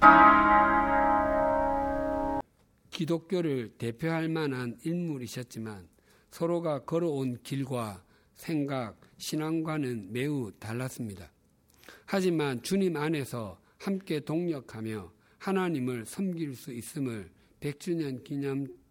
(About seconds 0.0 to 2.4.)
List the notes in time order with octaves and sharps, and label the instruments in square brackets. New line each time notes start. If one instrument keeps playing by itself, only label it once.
[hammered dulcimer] G#3 C#4 D#4 E4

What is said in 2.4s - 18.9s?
기독교를 대표할 만한 인물이셨지만 서로가 걸어온 길과 생각, 신앙과는 매우 달랐습니다. 하지만 주님 안에서 함께 동력하며 하나님을 섬길 수 있음을 100주년 기념